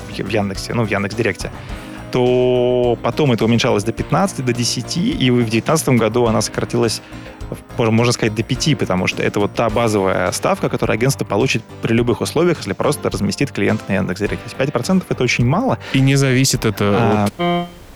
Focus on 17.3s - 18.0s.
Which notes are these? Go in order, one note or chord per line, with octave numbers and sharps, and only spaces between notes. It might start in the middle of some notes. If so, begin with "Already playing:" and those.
F3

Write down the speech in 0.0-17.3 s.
в Яндексе, ну, в Яндекс.Директе то потом это уменьшалось до 15, до 10, и в 2019 году она сократилась можно сказать, до 5, потому что это вот та базовая ставка, которую агентство получит при любых условиях, если просто разместит клиента на Яндекс.Директе. 5% это очень мало. И не зависит это а, от